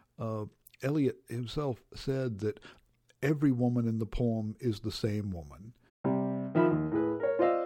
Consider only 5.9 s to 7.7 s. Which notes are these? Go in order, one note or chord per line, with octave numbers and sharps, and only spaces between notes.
C3 G3
D#3 F3 E5 B5
D#2
A2 G#4 B4
A#4 C#5
F4 C5 D5 D#5 F5 E6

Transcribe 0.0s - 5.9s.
Uh, Eliot himself said that every woman in the poem is the same woman.